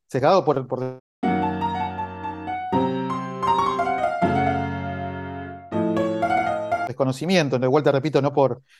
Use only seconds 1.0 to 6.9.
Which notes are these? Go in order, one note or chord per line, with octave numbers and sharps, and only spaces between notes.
F#2 D#3 F#3 A#3 F#5
A5
A#5
F#5
A5
A5
A5
F#5
C3 F#3 C4 A#5
C6
C6
A#5
C#6
C6
F5
F#5
D#5
F5
F#2 C#3 F#3 A3 F5
F#5
F5
A2 F3 A3 D#5
C#5
F5
F#5
F5
D#5
F5